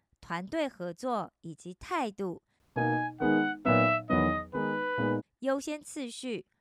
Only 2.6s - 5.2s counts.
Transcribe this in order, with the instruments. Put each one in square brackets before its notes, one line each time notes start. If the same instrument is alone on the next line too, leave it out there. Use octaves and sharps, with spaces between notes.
[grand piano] B2 A#3 D#4 [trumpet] G#5
[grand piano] D#3 G#3 B3 D#4 [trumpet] F#5
[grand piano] A#2 F#3 B3 D#4 [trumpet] E5
[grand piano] E2 D#3 F#3 B3 [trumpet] D#5
[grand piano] D#3 G#3 B3 D#4 [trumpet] B4
[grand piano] A#2 G#3 B3 D#4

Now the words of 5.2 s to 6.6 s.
优先次序、